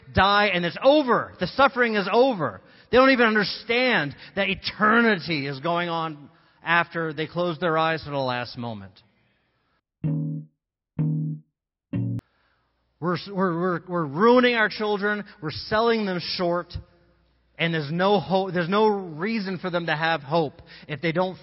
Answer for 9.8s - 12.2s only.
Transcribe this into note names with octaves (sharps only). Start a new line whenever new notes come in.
D#3 A#3 C#4
D#3 A#3 C#4
A#2 F#3 A#3 C#4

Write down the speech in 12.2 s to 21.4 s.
We're, we're, we're, we're ruining our children. We're selling them short. And there's no hope, there's no reason for them to have hope if they don't